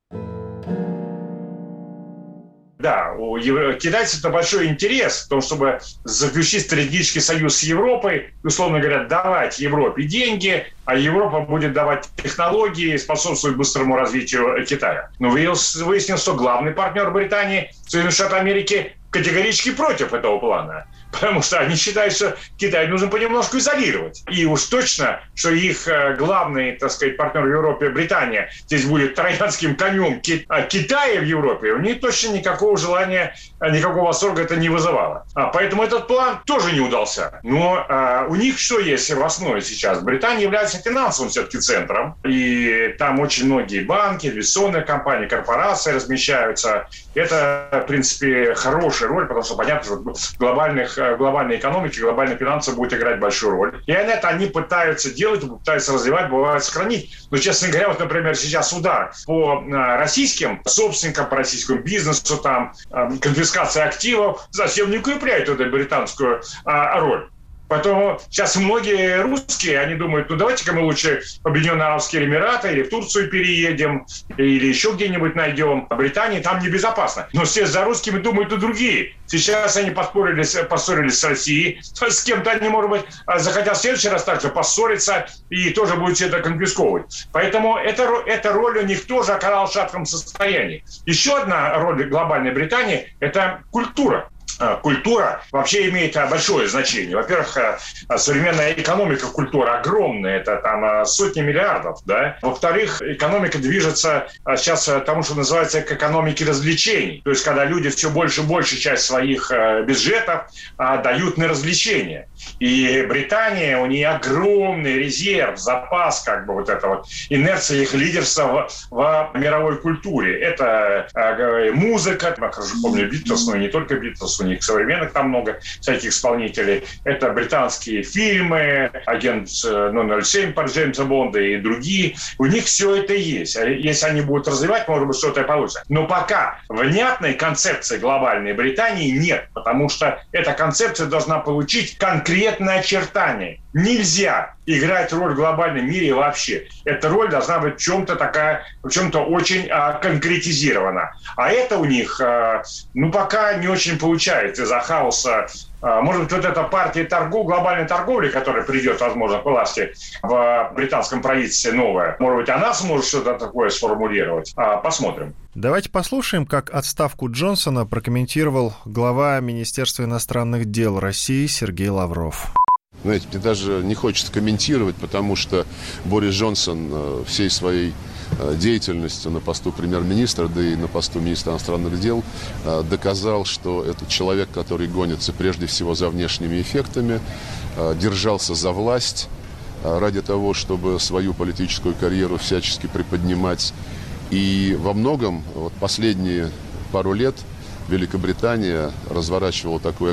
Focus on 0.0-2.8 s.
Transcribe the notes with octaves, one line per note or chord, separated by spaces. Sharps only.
F2 A2 B4
D3 F3 F#3 G#3 A#3 B3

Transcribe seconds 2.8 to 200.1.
да, у китайцев это большой интерес в том, чтобы заключить стратегический союз с Европой, условно говоря, давать Европе деньги, а Европа будет давать технологии, способствовать быстрому развитию Китая. Но выяснилось, что главный партнер Британии, Соединенные Штаты Америки, категорически против этого плана потому что они считают, что Китай нужно понемножку изолировать. И уж точно, что их э, главный, так сказать, партнер в Европе, Британия, здесь будет троянским конем а Китая в Европе, у них точно никакого желания, э, никакого восторга это не вызывало. А поэтому этот план тоже не удался. Но а, у них что есть в основе сейчас? Британия является финансовым все-таки центром, и там очень многие банки, инвестиционные компании, корпорации размещаются. Это, в принципе, хорошая роль, потому что понятно, что глобальных глобальной экономики, глобальной финансы будет играть большую роль. И это они пытаются делать, пытаются развивать, бывает сохранить. Но, честно говоря, вот, например, сейчас удар по э, российским собственникам, по российскому бизнесу, там, э, конфискация активов совсем не укрепляет эту британскую роль. Поэтому сейчас многие русские, они думают, ну давайте-ка мы лучше в Объединенные Арабские Эмираты или в Турцию переедем, или еще где-нибудь найдем. В Британии там небезопасно. Но все за русскими думают и другие. Сейчас они поссорились, поссорились с Россией. С кем-то они, может быть, захотят в следующий раз также поссориться и тоже будут все это конфисковывать. Поэтому эта, эта роль у них тоже оказалась в шатком состоянии. Еще одна роль глобальной Британии– это культура. Э, культура вообще имеет э, большое значение. Во-первых, э, современная экономика культура огромная, это там сотни миллиардов, да. Во-вторых, экономика движется сейчас тому, что называется к экономике развлечений. То есть, когда люди все больше и больше часть своих бюджетов дают на развлечения. И Британия, у нее огромный резерв, запас, как бы вот это вот, инерция их лидерства в, в мировой культуре. Это музыка, я хорошо помню Битлз, но не только Битлз, у них современных там много всяких исполнителей. Это британские фильмы, агент 007 по Джеймса Бонда и другие. У них все это есть. А если они будут развивать, может быть, что-то и получится. Но пока внятной концепции глобальной Британии нет, потому что эта концепция должна получить конкретно конкретное очертание. Нельзя играть роль в глобальном мире вообще. Эта роль должна быть в чем-то такая, в чем-то очень а, конкретизирована. А это у них, а, ну, пока не очень получается из-за хаоса а, может быть, вот эта партия торгов, глобальной торговли, которая придет, возможно, к власти в британском правительстве новая, может быть, она сможет что-то такое сформулировать. А, посмотрим. Давайте послушаем, как отставку Джонсона прокомментировал глава Министерства иностранных дел России Сергей Лавров. Знаете, мне даже не хочется комментировать, потому что Борис Джонсон э, всей своей Э, деятельностью на посту премьер-министра, да и на посту министра иностранных дел, э, доказал, что этот человек, который гонится прежде всего за внешними эффектами, держался за власть ради того, чтобы свою политическую карьеру всячески приподнимать. И во многом вот последние пару лет– Великобритания разворачивала такую